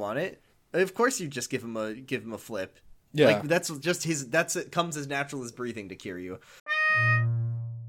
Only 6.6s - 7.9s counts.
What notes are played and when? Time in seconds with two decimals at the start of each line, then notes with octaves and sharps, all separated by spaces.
6.68 D#5
6.92 A#2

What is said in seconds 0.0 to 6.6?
want it. Of course, you just give him a give him a flip. Yeah. like that's just his. That's it comes as natural as breathing to Kiryu.